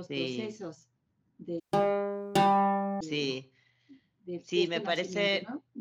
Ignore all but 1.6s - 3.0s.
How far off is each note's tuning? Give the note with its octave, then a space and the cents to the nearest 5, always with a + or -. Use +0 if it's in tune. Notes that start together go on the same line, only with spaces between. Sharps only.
G3 +45
G3 +15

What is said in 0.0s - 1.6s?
los procesos de...